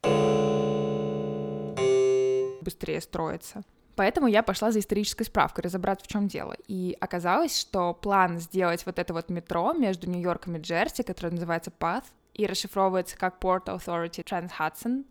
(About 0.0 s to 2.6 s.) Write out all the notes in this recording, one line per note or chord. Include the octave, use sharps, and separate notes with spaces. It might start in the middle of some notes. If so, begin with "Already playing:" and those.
C#2 D3
C3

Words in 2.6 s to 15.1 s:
быстрее строится. Поэтому я пошла за исторической справкой, разобраться, в чем дело. И оказалось, что план сделать вот это вот метро между Нью-Йорком и Джерси, которое называется PATH, и расшифровывается как Port Authority Trans-Hudson.